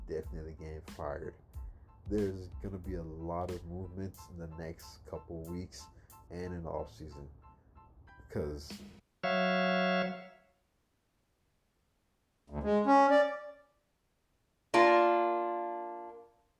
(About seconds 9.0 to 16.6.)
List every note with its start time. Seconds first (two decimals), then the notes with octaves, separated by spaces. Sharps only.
9.24 F#3 C#5 E5 F5
12.50 D2
12.63 G#3
12.86 C#4
13.10 D5
14.74 A#3 D4 F4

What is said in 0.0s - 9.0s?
definitely getting fired there's going to be a lot of movements in the next couple weeks and in the off season because